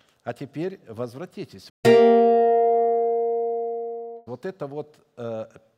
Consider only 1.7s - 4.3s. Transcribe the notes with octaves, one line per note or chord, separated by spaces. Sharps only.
A#3 G4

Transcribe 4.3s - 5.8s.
Вот это вот э,